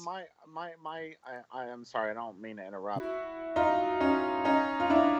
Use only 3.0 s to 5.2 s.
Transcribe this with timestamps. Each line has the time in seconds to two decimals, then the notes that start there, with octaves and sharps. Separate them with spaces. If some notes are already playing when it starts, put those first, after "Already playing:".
Already playing: E4 F#4
3.56 D#4 F4
4.00 C#4 D#4
4.45 C#4 D#4
4.80 F4
4.90 D4 E4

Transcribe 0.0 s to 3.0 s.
my, my, my, I, I am sorry. I don't mean to interrupt.